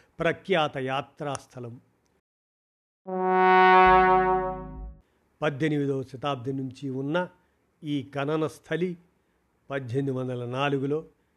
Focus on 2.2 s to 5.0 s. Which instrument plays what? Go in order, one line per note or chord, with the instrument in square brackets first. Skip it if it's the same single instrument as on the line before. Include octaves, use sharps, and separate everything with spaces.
[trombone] F#3
[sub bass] G#1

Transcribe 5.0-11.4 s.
పద్దెనిమిదవ శతాబ్ది నుంచి ఉన్న ఈ ఖనన స్థలి పద్దెనిమిది వందల నాలుగులో